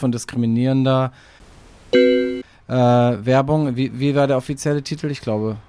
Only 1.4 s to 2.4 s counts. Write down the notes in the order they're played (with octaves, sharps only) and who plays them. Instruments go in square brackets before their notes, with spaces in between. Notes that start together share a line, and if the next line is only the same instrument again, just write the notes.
[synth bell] C4 F#4 B4